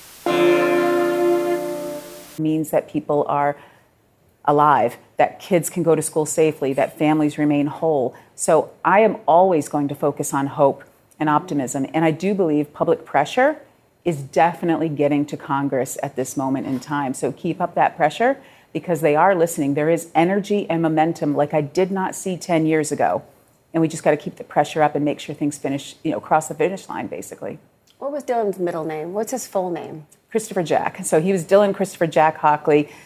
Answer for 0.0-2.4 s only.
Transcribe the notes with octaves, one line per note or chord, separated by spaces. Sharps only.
F2 D3 F4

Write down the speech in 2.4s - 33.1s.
means that people are alive, that kids can go to school safely, that families remain whole. So I am always going to focus on hope and optimism. And I do believe public pressure is definitely getting to Congress at this moment in time. So keep up that pressure because they are listening. There is energy and momentum like I did not see 10 years ago. And we just got to keep the pressure up and make sure things finish, you know, cross the finish line, basically. What was Dylan's middle name? What's his full name? Christopher Jack. So he was Dylan Christopher Jack Hockley.